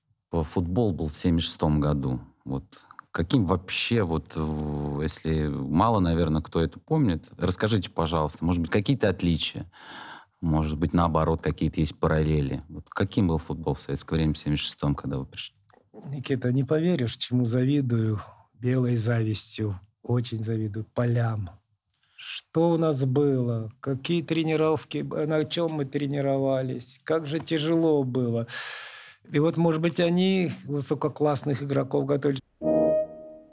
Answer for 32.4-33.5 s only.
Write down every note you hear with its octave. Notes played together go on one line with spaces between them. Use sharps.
D#2 C#3 E3 A#3 D#4 D#5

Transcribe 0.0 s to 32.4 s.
футбол был в 76 году? Вот каким вообще, вот, если мало, наверное, кто это помнит, расскажите, пожалуйста, может быть, какие-то отличия? Может быть, наоборот, какие-то есть параллели. Вот каким был футбол в советское время, в 76-м, когда вы пришли? Никита, не поверишь, чему завидую белой завистью. Очень завидую полям. Что у нас было? Какие тренировки? На чем мы тренировались? Как же тяжело было. И вот, может быть, они высококлассных игроков готовили,